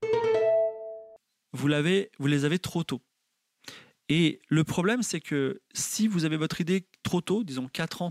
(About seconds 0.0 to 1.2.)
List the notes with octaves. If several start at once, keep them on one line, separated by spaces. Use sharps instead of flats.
A4
A#4
A4
E5